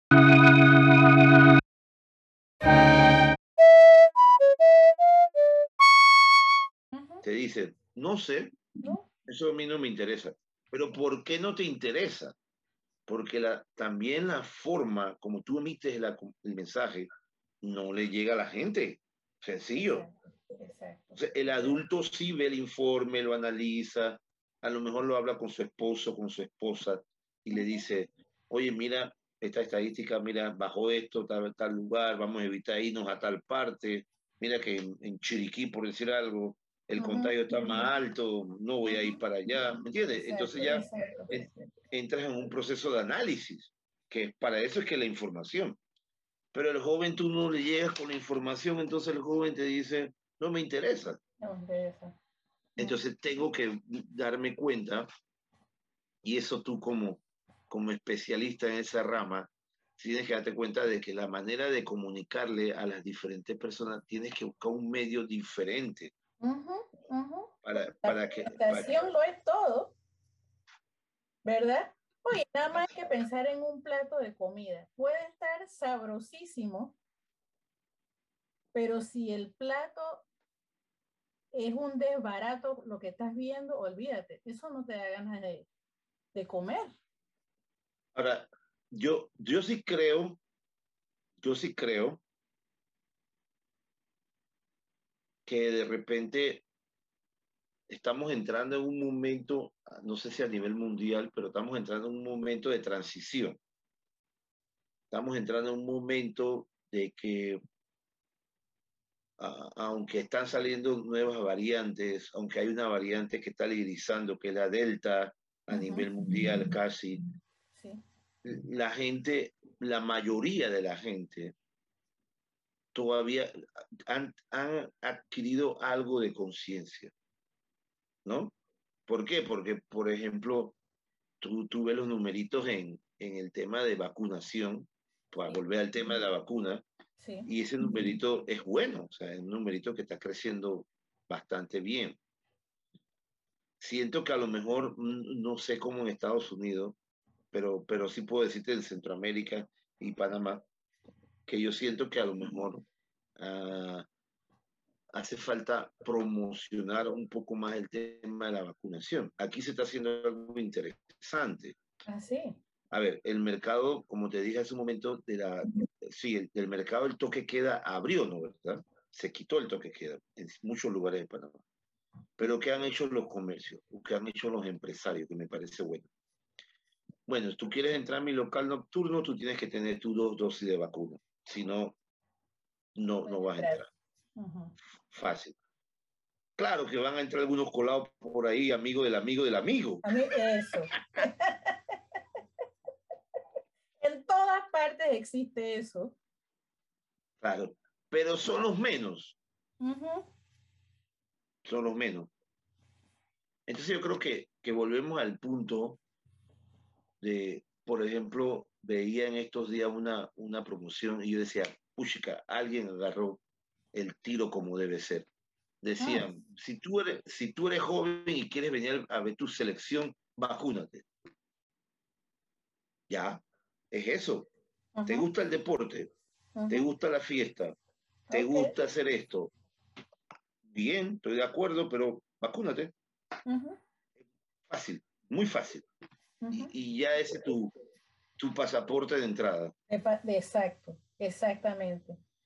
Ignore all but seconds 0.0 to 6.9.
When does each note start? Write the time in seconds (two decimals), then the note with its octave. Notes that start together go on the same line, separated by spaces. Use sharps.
0.11 C#3 E4 F#5 D#6
2.63 D2 C#3 D#4 G5
3.58 E5
4.16 B5
4.40 C#5
4.59 E5
4.99 F5
5.35 D5
5.79 C#6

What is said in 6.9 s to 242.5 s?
Te dicen, no sé, eso a mí no me interesa. Pero ¿por qué no te interesa? porque la, también la forma como tú emites la, el mensaje no le llega a la gente. Sencillo. El adulto sí ve el informe, lo analiza, a lo mejor lo habla con su esposo, con su esposa, y le dice, oye, mira, esta estadística, mira, bajo esto, tal, tal lugar, vamos a evitar irnos a tal parte, mira que en, en Chiriquí, por decir algo, el contagio está más alto, no voy a ir para allá, ¿me entiendes? Entonces ya entras en un proceso de análisis, que para eso es que la información. Pero el joven tú no le llegas con la información, entonces el joven te dice, no me interesa. No me interesa. Entonces tengo que darme cuenta, y eso tú como, como especialista en esa rama, tienes que darte cuenta de que la manera de comunicarle a las diferentes personas, tienes que buscar un medio diferente para, para, que... La lo es todo, ¿verdad? Oye, nada más hay que pensar en un plato de comida. Puede estar sabrosísimo, pero si el plato es un desbarato, lo que estás viendo, olvídate, eso no te da ganas de, de comer. Ahora, yo, yo sí creo, yo sí creo que de repente estamos entrando en un momento, no sé si a nivel mundial, pero estamos entrando en un momento de transición. Estamos entrando en un momento de que, aunque están saliendo nuevas variantes, aunque hay una variante que está liderizando, que es la Delta a uh -huh. nivel mundial casi, sí. la gente, la mayoría de la gente todavía han, han adquirido algo de conciencia, ¿no? ¿Por qué? Porque, por ejemplo, tú, tú ves los numeritos en, en el tema de vacunación, para volver al tema de la vacuna, y ese numerito es bueno, o sea, es un numerito que está creciendo bastante bien. Siento que a lo mejor, mm, no sé cómo en Estados Unidos, pero, pero sí puedo decirte en Centroamérica y Panamá, que yo siento que a lo mejor uh, hace falta promocionar un poco más el tema de la vacunación. Aquí se está haciendo algo interesante. Ah, sí. A ver, el mercado, como te dije hace un momento, de la, sí, el, mercado el toque queda abrió, ¿no? ¿Verdad? Se quitó el toque queda en muchos lugares de Panamá. Pero ¿qué han hecho los comercios? ¿Qué han hecho los empresarios? Que me parece bueno. Bueno, si tú quieres entrar a mi local nocturno, tú tienes que tener tu dos dosis de vacuna. Si no, no, no vas a entrar. Fácil. Claro que van a entrar algunos colados por ahí, amigo del amigo del amigo. A mí, eso. en todas partes existe eso. Claro, pero son los menos. Son los menos. Entonces yo creo que, que volvemos al punto de, por ejemplo, veía en estos días una, una promoción y yo decía, puchica, alguien agarró el tiro como debe ser. Decían, ah. si, tú eres, si tú eres joven y quieres venir a ver tu selección, vacúnate. Ya, es eso. ¿Te gusta el deporte? ¿Te gusta la fiesta? ¿Te gusta hacer esto? Bien, estoy de acuerdo, pero vacúnate. Fácil, muy fácil. Y, ya ese es tu, tu pasaporte de entrada. Exacto, exactamente.